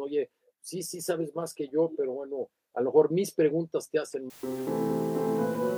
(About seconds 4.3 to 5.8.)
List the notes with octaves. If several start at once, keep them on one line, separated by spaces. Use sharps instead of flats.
C3
E3 A3 C4
C3
E3 A3 C4
A#2 B4
B4
F#3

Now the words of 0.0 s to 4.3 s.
Oye, sí, sí sabes más que yo, pero bueno, a lo mejor mis preguntas te hacen